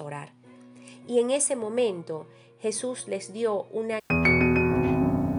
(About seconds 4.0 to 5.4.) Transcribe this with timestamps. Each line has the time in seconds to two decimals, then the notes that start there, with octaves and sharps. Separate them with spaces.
4.10 E2 D#7
4.25 B2 C#7
4.41 B2 D#7
4.56 B2 D#7
4.71 G#1
4.86 G#1
5.01 F#2